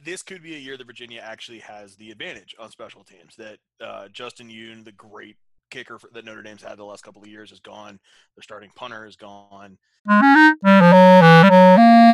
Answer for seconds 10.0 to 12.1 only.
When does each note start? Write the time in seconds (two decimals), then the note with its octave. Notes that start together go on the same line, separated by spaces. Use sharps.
10.08 G#3
10.22 C#4
10.35 D#4
10.65 G3
10.81 F3
10.93 F#3
11.22 E3
11.43 G3
11.50 F#3
11.77 A#3